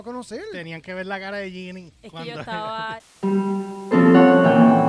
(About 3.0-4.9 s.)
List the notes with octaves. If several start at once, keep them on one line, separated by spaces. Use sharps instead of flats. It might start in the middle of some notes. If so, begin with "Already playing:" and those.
G3
F3 C4 C#4 A4 C5
C#5 F#5
A#2 E3 G5